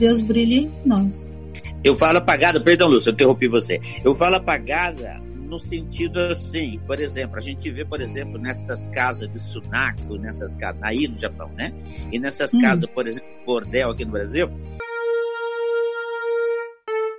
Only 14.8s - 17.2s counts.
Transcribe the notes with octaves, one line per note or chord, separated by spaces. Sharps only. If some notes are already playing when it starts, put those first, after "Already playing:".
Already playing: A#4
A4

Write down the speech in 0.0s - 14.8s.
Deus brilhe em nós. Eu falo apagada, perdão, Lúcio, eu interrompi você. Eu falo apagada no sentido assim, por exemplo, a gente vê, por exemplo, nessas casas de sunaco, nessas casas, aí no Japão, né? E nessas hum. casas, por exemplo, bordel aqui no Brasil,